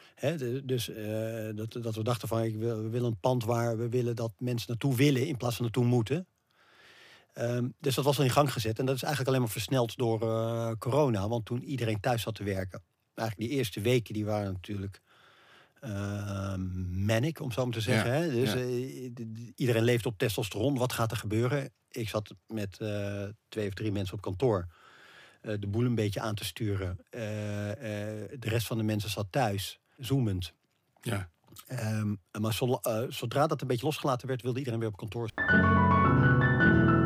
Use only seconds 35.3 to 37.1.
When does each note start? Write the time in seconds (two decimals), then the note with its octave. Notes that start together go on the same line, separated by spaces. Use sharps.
35.38 A6
35.48 F#2 C#3 A3 F#6
35.63 C#6
35.77 B5
35.91 C#6
36.04 C#2 B2 B3 E6
36.23 F#6
36.41 A6
36.60 E2 B2 F#3 A3 F#6
36.88 E6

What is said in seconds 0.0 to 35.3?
De- dus eh, dat, dat we dachten van ik wil, we willen een pand waar we willen dat mensen naartoe willen in plaats van naartoe moeten. Ehm, dus dat was al in gang gezet. En dat is eigenlijk alleen maar versneld door eh, corona. Want toen iedereen thuis zat te werken. Eigenlijk die eerste weken die waren natuurlijk eh, manic, om zo maar te zeggen. Ja, hè? Dus ja. eh, iedereen leeft op testosteron. Wat gaat er gebeuren? Ik zat met eh, twee of drie mensen op kantoor. de boel een beetje aan te sturen. De rest van de mensen zat thuis, zoomend. Ja, Ehm, maar zo- eh, zodra dat een beetje losgelaten werd, wilde iedereen weer op kantoor